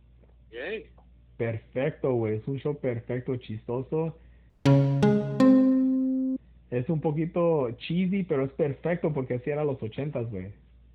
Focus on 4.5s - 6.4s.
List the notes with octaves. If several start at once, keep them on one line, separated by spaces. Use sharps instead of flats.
C#3
G#3
C4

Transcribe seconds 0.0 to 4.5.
Yay. Perfecto, güey. Es un show perfecto, chistoso.